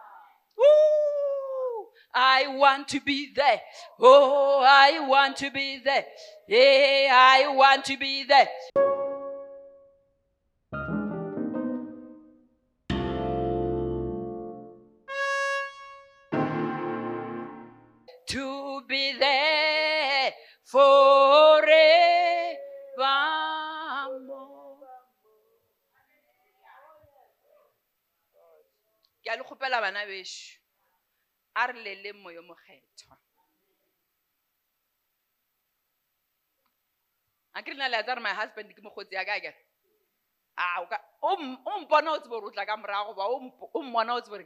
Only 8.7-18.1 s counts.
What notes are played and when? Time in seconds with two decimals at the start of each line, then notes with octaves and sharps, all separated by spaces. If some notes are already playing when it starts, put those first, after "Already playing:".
8.76 C#5
10.72 C#2 C#3 D#5 D#6 F6
10.88 E3 G#3 D4
11.11 D4 G4
11.37 A#3 C4 D#4
11.54 B3 D#4 C5
12.90 C2 F3 A3 D4
15.09 C#5
16.32 A#2 D3 D#3 C4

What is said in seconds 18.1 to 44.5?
To be there forevermore. Ke a le kgopela bana bešo a re leleng moyo mokgethwa. A ke re na le a tsa re my husband ke mokgotsi ya ka o mpona o tsebe gore o tla ka morago ba o mmona o tsebe gore